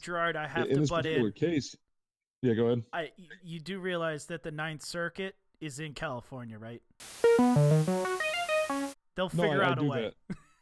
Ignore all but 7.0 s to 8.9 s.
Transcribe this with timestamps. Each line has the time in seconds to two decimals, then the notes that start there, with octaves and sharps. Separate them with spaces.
7.24 A#4
7.39 B3
7.56 D3
7.71 D#3
7.87 F#3
8.05 F#4
8.20 D#5
8.34 F5
8.49 D#5
8.70 C#4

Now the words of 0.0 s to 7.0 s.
Gerard, I have in to this butt particular in. case, yeah, go ahead. I you do realize that the Ninth Circuit is in California, right?